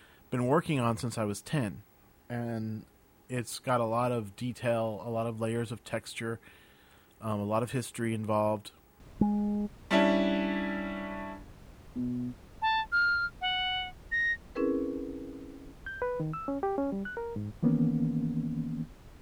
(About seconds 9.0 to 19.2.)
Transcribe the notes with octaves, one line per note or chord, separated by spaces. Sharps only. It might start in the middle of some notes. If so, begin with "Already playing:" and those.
G#3
G3 C#4 D4 E4
B2
A5
F6
F#5
A#6
C4 C#4 E4 G#4 A#4 B4
G6
B4
D#3
E6
C#4
G4
C#4
G3
F#6
A#4
G#2
D#3 E3 A#3 B3 C#4